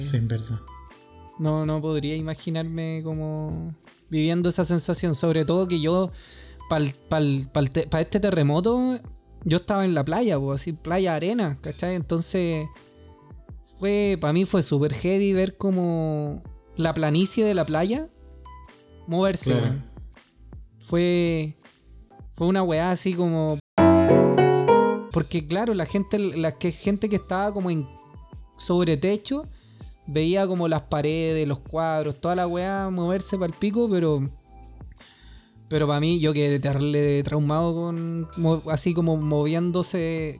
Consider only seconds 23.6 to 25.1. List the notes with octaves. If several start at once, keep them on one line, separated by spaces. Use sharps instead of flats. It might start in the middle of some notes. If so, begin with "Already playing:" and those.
F#2 E4
C#3 F#3 B3
C#3 F#4
G#3 B3 A#4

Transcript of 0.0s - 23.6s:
No sé, en verdad. No, no podría imaginarme como viviendo esa sensación. Sobre todo que yo, para este terremoto, yo estaba en la playa, pues así, playa arena, ¿cachai? Entonces, fue para mí fue súper heavy ver como la planicie de la playa moverse, Claro. Fue. Fue una weá así como.